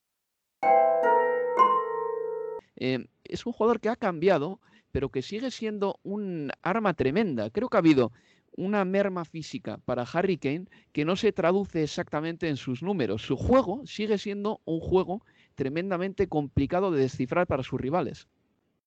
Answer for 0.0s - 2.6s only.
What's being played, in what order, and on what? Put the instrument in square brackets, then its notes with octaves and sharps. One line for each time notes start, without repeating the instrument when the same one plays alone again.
[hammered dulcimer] E3 C5 [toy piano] G5
[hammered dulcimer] A4 A#4
[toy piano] G4 C6